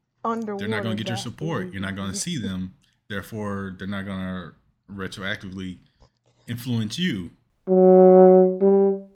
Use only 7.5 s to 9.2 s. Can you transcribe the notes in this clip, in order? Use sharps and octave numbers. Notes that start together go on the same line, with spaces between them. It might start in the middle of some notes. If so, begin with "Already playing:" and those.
F#3
G3